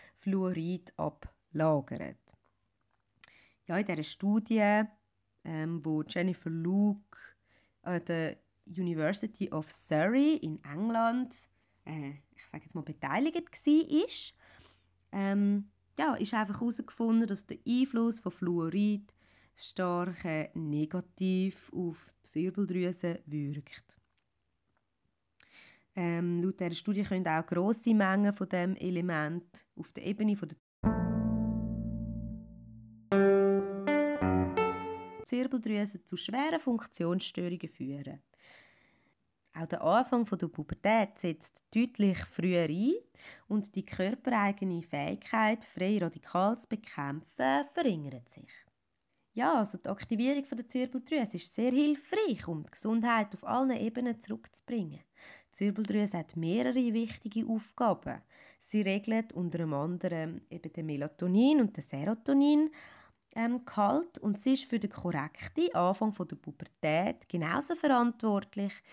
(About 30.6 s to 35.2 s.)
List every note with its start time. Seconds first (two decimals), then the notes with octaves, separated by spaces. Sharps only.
30.84 A#1 A3
33.12 G3
33.87 D4
34.21 F#2
34.57 A4